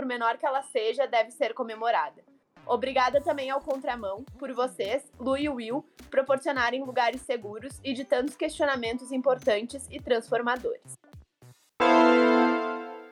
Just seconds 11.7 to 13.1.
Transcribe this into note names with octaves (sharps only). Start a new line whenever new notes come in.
B3 E4 A4 C5 F5